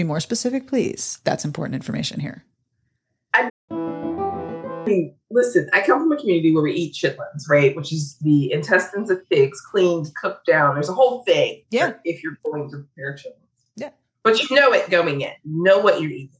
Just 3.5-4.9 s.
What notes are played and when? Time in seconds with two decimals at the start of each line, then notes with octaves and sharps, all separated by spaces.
3.71 E3 E4
3.87 D4
4.02 F2 E4
4.18 G4
4.33 E3 G4
4.49 B4
4.64 E3 C5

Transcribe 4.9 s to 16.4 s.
mean, listen, I come from a community where we eat chitlins, right? Which is the intestines of pigs cleaned, cooked down. There's a whole thing. Yeah. If you're going to prepare chitlins. Yeah. But you know it going in. You know what you're eating,